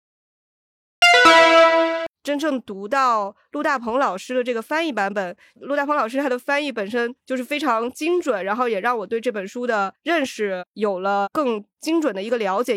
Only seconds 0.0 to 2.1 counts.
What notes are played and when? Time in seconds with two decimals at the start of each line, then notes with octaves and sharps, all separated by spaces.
1.02 F5
1.14 B4
1.25 E4